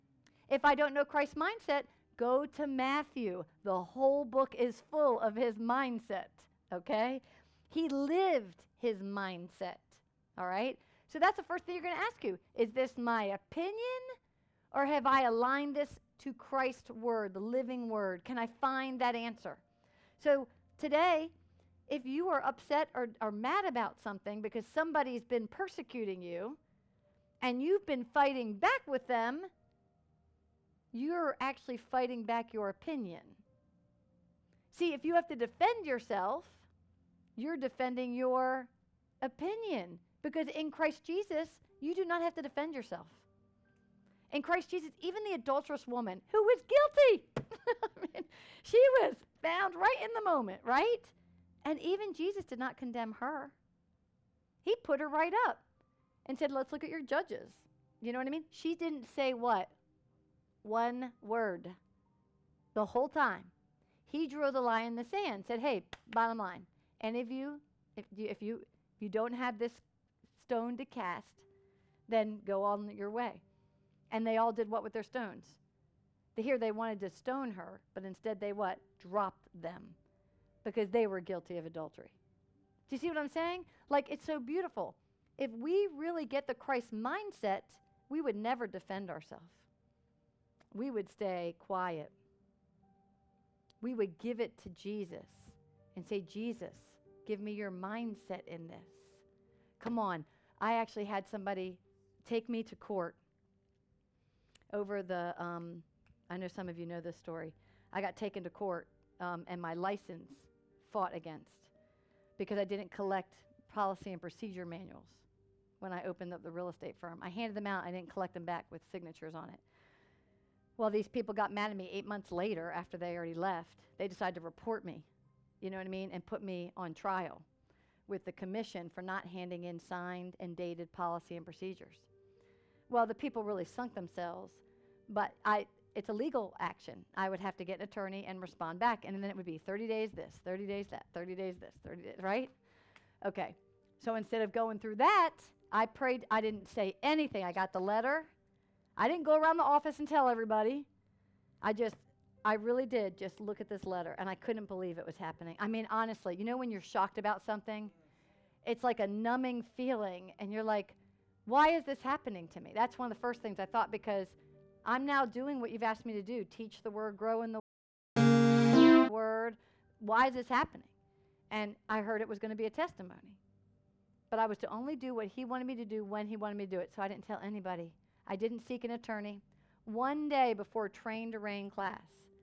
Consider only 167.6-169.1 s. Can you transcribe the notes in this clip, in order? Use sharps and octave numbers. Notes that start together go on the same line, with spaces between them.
C#3 A#3
C4 E4